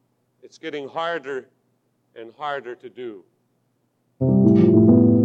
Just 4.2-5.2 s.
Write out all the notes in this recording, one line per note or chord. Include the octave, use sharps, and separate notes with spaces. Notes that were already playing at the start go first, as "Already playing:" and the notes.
Already playing: C3 C4
G3
A2
F3
A2
B3